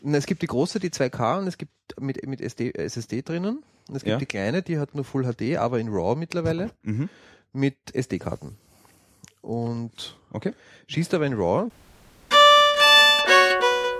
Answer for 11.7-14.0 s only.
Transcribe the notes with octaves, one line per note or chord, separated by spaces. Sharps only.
D5
D5 A5
F#4 C#5
B4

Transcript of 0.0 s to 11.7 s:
Na, Es gibt die große, die 2K und es gibt mit, mit SD, SSD drinnen. Und es gibt Ja. die kleine, die hat nur Full HD, aber in RAW mittlerweile Mhm. mit SD-Karten. Und Okay. schießt aber in RAW.